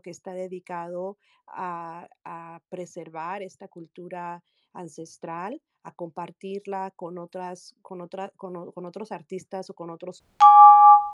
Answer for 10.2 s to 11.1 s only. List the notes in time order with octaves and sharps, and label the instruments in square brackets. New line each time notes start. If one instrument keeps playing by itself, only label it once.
[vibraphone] G#5 D6